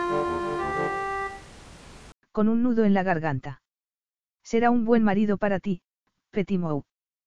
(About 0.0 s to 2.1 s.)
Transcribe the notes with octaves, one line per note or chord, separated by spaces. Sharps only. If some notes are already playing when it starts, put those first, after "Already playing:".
Already playing: F4
D3 G3
E2
D3 G3
D2 G4
D3 F3